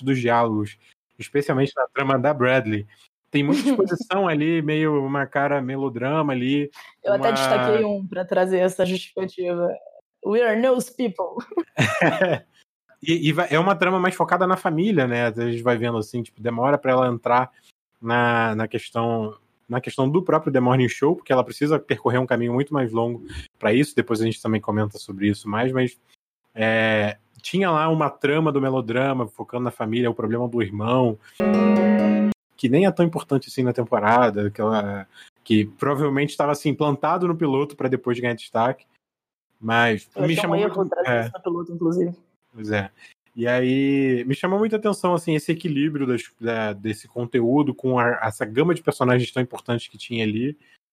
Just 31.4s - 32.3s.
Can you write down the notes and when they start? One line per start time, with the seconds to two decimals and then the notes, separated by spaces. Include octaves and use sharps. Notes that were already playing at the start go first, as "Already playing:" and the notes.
Already playing: F#3 G#3
31.54 A#3
31.76 F#3
31.99 D#4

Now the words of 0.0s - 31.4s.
dos diálogos, especialmente na trama da Bradley, tem muita exposição ali, meio uma cara melodrama ali. Eu uma... até destaquei um para trazer essa justificativa. We are news people. e, e vai, é uma trama mais focada na família, né? A gente vai vendo assim, tipo, demora para ela entrar na, na questão na questão do próprio The Morning Show, porque ela precisa percorrer um caminho muito mais longo para isso. Depois a gente também comenta sobre isso mais, mas é, tinha lá uma trama do melodrama focando na família, o problema do irmão,